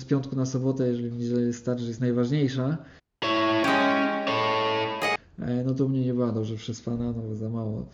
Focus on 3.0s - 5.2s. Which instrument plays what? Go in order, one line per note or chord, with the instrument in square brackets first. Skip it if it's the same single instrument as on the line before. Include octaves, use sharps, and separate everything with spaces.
[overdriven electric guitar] E4 C#5
[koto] G#3 G4 [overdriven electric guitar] C#4
[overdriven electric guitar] A4 C#5
[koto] G#4 D#5 F#5